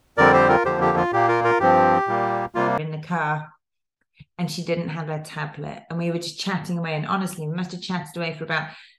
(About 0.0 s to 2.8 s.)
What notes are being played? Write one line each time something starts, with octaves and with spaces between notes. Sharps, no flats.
F2 D3 G3 C4 A#4 D5
G4 C5
F4 A#4
F2 D3 F3 A#3 G4 C5
G4
F4
A#2 A#3 G4
F4 A#4
F4 A#4
G2 F3 C4 G4
A#2 G3 A#3
C3 G3 A#3 F4